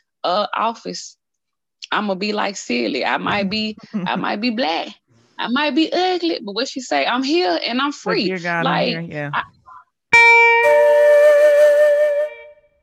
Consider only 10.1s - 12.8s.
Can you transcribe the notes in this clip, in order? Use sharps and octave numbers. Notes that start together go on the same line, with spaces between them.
A#4
D5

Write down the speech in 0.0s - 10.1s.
uh office, I'm gonna be like silly. I might be, I might be black, I might be ugly, but what she say, I'm here and I'm free. Like, yeah. I,